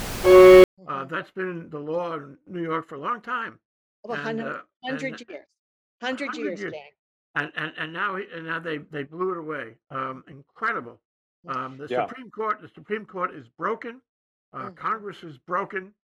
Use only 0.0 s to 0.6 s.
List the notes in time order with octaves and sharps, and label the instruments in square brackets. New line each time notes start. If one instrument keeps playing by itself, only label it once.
[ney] F#4 [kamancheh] C#5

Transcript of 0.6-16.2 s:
Uh, mhm. that's been the law in New York for a long time. Of and, hundred, uh, hundred and- years, hundred 100 years, years. Jay. and and and now and now they they blew it away. Um, incredible. Um, the Yeah. Supreme Court the Supreme Court is broken. Uh, Mhm. Congress is broken,